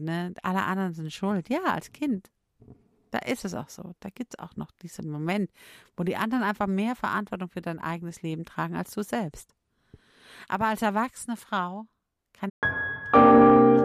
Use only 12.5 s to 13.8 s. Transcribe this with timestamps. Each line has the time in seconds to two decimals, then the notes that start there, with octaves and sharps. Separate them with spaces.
12.63 G#6
13.14 C3 A#3 D4 G5 D6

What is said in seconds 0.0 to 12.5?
ne? Alle anderen sind schuld. Ja, als Kind. Da ist es auch so. Da gibt's auch noch diesen Moment, wo die anderen einfach mehr Verantwortung für dein eigenes Leben tragen als du selbst. Aber als erwachsene Frau kann